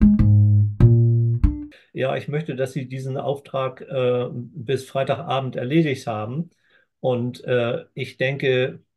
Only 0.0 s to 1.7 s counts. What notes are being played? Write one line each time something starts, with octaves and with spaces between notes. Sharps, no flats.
G#3
G#2
A#2
D4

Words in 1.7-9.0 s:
ja, ich möchte, dass Sie diesen Auftrag äh, bis Freitagabend erledigt haben. Und äh, ich denke,